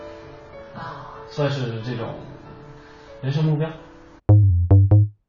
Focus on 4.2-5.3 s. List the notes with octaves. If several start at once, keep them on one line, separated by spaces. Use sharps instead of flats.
G#2
G2
F2
G2
G#2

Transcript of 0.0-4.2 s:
啊。算是这种人生目标，